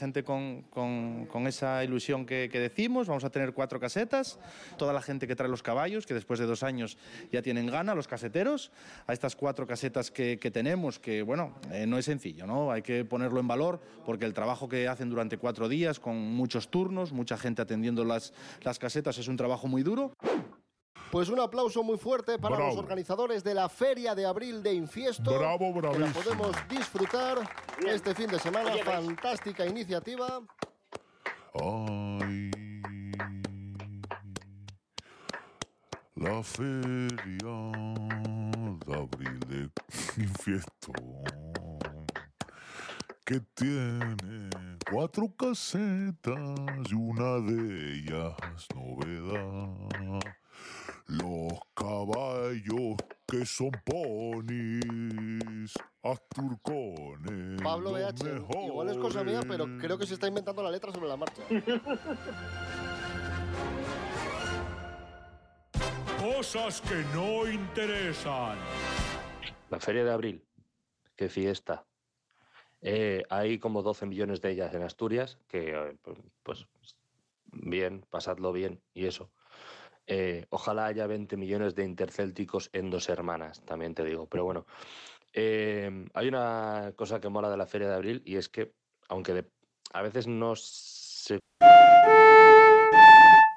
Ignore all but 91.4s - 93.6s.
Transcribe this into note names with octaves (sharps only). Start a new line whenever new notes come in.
F5
A4
A5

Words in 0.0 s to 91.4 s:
gente con, con- esa ilusión que, decimos. Vamos a tener cuatro casetas, toda la gente que trae los caballos, que después de dos años ya tienen gana, los caseteros, a estas cuatro casetas que, que tenemos, que bueno, eh, no es sencillo, ¿no? Hay que ponerlo en valor porque el trabajo que hacen durante cuatro días, con muchos turnos, mucha gente atendiendo las, las casetas, es un trabajo muy duro. Pues un aplauso muy fuerte para Bravo. los organizadores de la Feria de Abril de Infiesto. Bravo, que la podemos disfrutar Bien. este fin de semana. Fantástica iniciativa. Ay. La feria de abril de infiesto que tiene cuatro casetas y una de ellas novedad. Los caballos que son ponis, asturcones. Pablo BH, igual es cosa mía, pero creo que se está inventando la letra sobre la marcha. Cosas que no interesan. La Feria de Abril, qué fiesta. Eh, hay como 12 millones de ellas en Asturias, que eh, pues bien, pasadlo bien y eso. Eh, ojalá haya 20 millones de intercélticos en dos hermanas, también te digo. Pero bueno, hay una cosa que mola de la Feria de Abril y es que, aunque a veces no se